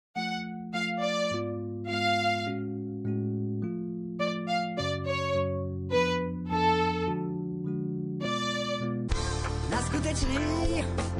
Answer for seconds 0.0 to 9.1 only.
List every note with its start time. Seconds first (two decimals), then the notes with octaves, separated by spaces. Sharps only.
0.16 F3 A3 F4 F#5
0.74 F3 A3 F4 F5
1.03 D5
1.31 G#2 G#3 B3 F4
1.89 G#2 G#3 B3 F4 F5
2.47 A2 G#3 C#4 F#4
3.05 A2 G#3 C#4 F#4
3.62 F3 A3 F4
4.19 F3 A3 F4 D5
4.48 F5
4.77 F#2 C#3 F#3 C#4 F#4 D5
5.06 C#5
5.35 F#2 C#3 F#3 C#4 F#4
5.92 F2 F3 B3 D4 B4
6.50 F2 F3 B3 D4 A4
7.07 D3 F3 G#3 D4 F#4
7.65 D3 F3 G#3 D4 F#4
8.22 B2 G#3 B3 F4 D5
8.80 B2 G#3 B3 F4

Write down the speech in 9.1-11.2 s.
Na skutečný